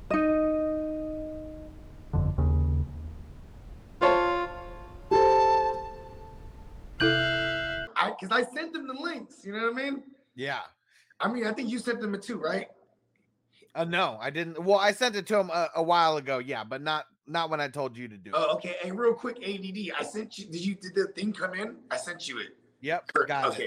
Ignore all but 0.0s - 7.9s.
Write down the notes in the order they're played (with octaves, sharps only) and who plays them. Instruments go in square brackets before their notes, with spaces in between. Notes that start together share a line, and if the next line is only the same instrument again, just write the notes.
[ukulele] D#4 D#5
[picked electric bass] G1 F2 D3
D#2 C#3
[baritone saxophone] F4 [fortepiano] C5 C#5 A5
[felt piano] G4 A4 C5 [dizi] A5
[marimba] C3 E4 A4 [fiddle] E5 F5 [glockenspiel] F#6 G6 F#7